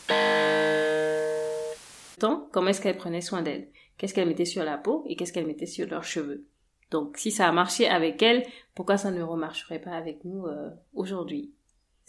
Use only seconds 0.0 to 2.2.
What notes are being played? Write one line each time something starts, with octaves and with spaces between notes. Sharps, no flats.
A#4 D#5 A5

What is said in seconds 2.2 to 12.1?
temps, comment est-ce qu'elles prenaient soin d'elles? Qu'est-ce qu'elle mettait sur la peau et qu'est-ce qu'elle mettait sur leurs cheveux? Donc si ça a marché avec elle, pourquoi ça ne remarcherait pas avec nous euh, aujourd'hui?